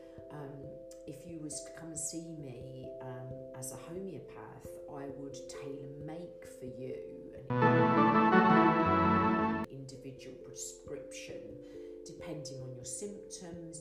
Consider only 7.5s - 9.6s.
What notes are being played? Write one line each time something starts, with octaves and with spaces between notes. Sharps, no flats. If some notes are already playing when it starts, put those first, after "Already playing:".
Already playing: B2
E3 A3 A4
A3
A3 D4
A3 E4
F#3 A3 F#4
E3 F#4
E4
E3
E4
F#2
A3
A3
A3